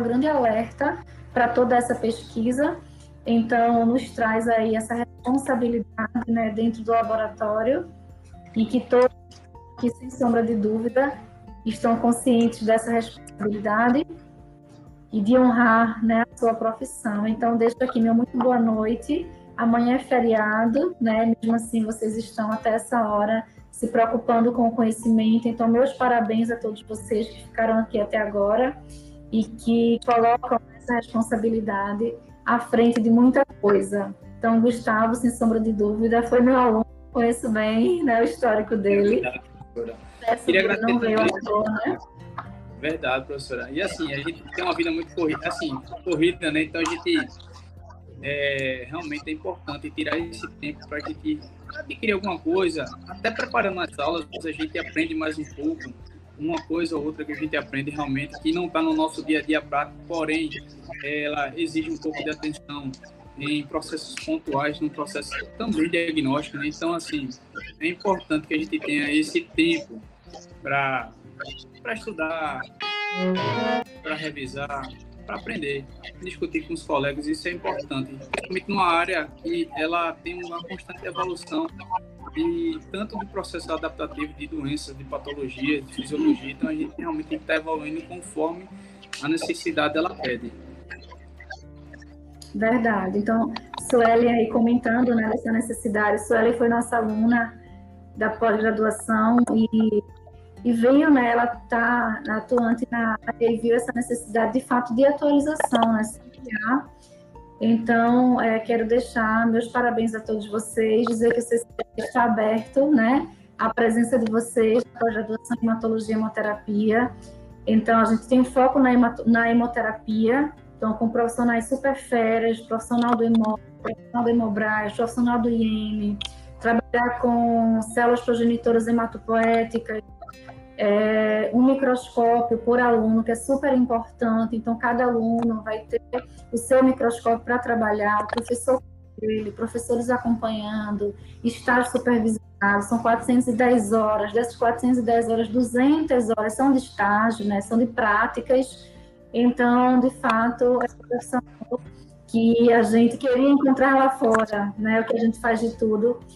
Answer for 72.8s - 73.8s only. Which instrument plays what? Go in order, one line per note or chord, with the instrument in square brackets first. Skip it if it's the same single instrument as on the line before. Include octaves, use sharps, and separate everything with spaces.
[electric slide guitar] G#4
[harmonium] F#3
[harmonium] A#2 C#3 [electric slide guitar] D#4 B4
[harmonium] A3 B3 [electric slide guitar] A#4